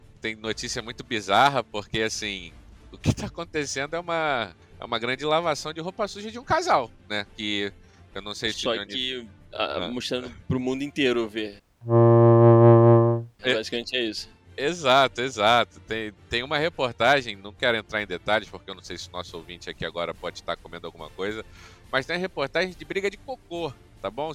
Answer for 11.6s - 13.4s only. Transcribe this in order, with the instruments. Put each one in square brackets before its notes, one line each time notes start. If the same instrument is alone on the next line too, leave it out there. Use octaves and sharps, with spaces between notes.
[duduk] A#2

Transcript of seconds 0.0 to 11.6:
Tem notícia muito bizarra, porque assim, o que tá acontecendo é uma, é uma grande lavação de roupa suja de um casal, né? Que eu não sei se Só que ah, mostrando pro mundo inteiro ver.